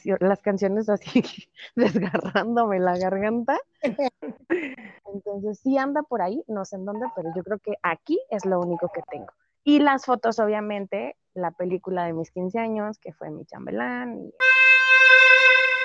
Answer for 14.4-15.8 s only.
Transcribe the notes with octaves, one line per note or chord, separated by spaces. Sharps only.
C5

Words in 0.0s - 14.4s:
las canciones así, desgarrándome la garganta, entonces sí anda por ahí, no sé en dónde, pero yo creo que aquí es lo único que tengo. Y las fotos, obviamente, la película de mis 15 años, que fue mi chambelán y